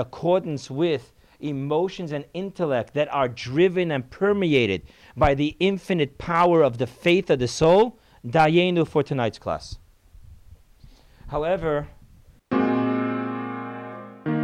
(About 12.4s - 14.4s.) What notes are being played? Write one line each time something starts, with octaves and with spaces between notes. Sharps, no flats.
A#2 G#3 C4 F#4
D#3 A#3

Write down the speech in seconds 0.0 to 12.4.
accordance with emotions and intellect that are driven and permeated by the infinite power of the faith of the soul, dayenu for tonight's class. However,